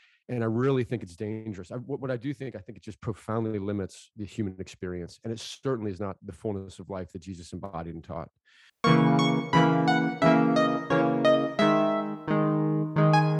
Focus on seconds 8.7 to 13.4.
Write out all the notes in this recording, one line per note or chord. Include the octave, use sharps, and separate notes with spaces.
C#3 E3 A#3 C#6
C#6
C#3 E3 A#3 B5
F#5
C#3 E3 A#3 E5
D#5
C#3 E3 A#3 C#5
D#5
D#3 G#3 E5
D#3 G#3
D#3 G#3
G#5